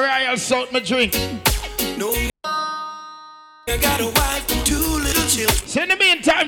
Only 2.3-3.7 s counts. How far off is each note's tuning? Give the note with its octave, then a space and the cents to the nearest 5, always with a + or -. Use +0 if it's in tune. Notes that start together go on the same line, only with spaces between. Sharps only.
D#4 -10